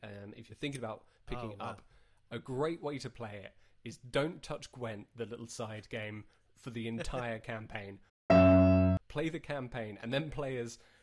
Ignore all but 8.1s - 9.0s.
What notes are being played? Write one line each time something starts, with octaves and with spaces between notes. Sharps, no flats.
F#2 E5